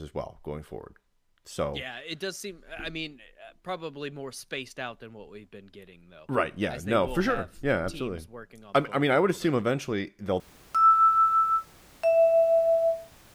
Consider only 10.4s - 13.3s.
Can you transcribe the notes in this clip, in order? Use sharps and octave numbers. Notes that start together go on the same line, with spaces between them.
E6
E5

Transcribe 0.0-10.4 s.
as well going forward. So yeah, it does seem. I mean, probably more spaced out than what we've been getting, though. Right? Yeah. No, for sure. Yeah, absolutely. Working on. I, I mean, I would assume eventually they'll